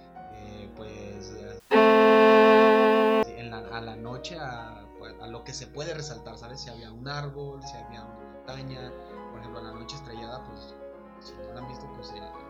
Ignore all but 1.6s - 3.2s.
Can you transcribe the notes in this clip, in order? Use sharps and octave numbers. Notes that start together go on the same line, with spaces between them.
A3 C4